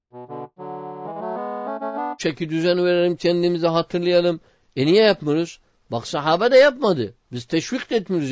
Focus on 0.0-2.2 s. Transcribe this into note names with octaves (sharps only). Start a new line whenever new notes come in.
B2
B2 D3
D3 F#3
E3 G#3
G#3
F#3 A3
G#3 B3
A3 C#4
A3 C#4
B3 D4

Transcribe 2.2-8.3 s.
çeki düzen verelim kendimize hatırlayalım. E niye yapmıyoruz? Bak sahabe de yapmadı. Biz teşvik de etmiyoruz